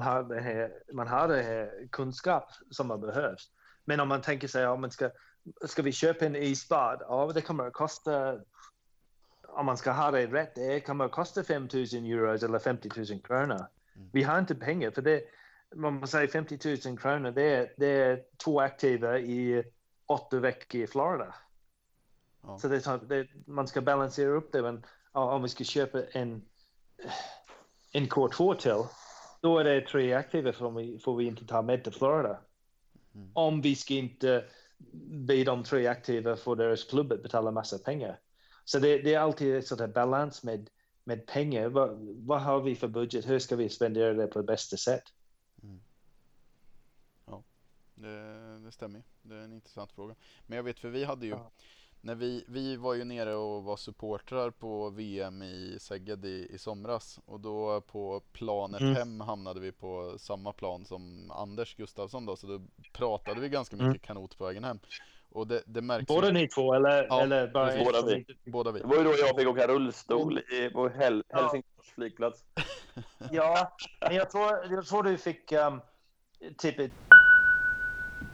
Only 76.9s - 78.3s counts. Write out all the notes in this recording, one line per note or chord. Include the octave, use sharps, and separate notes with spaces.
F#6